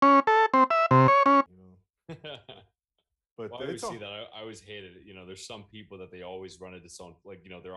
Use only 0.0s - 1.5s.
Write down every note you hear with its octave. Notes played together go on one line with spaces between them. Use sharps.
C#4
A4
C4
E5
C3
C#5
C#4